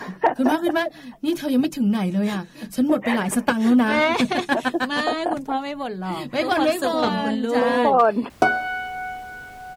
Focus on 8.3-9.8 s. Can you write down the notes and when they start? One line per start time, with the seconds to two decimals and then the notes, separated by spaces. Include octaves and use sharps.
8.42 F#5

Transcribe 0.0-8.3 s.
คุณพ่อคิดว่านี่เธอยังไม่ถึงไหนเลยอะฉันหมดไปหลายสตังค์แล้วนะแม่ไม่คุณพ่อไม่บ่นหรอกไม่บ่นเพื่อความสุขไม่บ่นของคุณลูใช่กคน